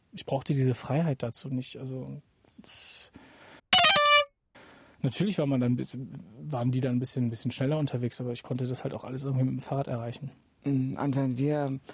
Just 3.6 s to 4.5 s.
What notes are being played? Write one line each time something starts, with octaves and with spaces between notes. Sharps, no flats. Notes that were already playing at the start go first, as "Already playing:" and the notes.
F#5
F5
D#5
G5
D5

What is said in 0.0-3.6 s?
ich brauchte diese Freiheit dazu nicht. Also das,